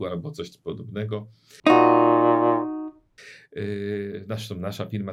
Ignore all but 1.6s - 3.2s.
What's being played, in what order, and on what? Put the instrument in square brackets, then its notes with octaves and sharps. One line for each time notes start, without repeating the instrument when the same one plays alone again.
[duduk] A#2 [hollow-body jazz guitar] D#4 F#4